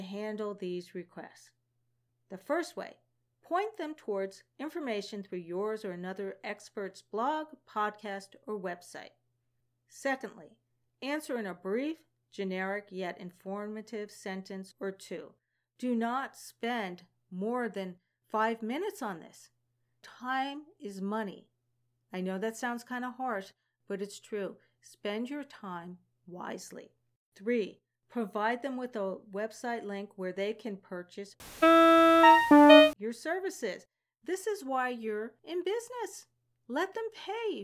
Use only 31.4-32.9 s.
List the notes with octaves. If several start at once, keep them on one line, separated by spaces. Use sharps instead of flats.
E4
A#5
D4
D#5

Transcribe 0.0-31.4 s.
handle these requests. The first way, point them towards information through yours or another expert's blog, podcast, or website. Secondly, answer in a brief, generic, yet informative sentence or two. Do not spend more than five minutes on this. Time is money. I know that sounds kind of harsh, but it's true. Spend your time wisely. Three, provide them with a website link where they can purchase